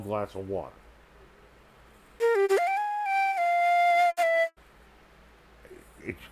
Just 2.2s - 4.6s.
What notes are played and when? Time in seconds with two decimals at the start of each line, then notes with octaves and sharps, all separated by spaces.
2.21 A#4
2.35 G4
2.49 G4
2.58 F5
2.67 G5
2.77 G#5
3.06 G5
3.33 G5
3.38 F5
4.18 F5
4.23 E5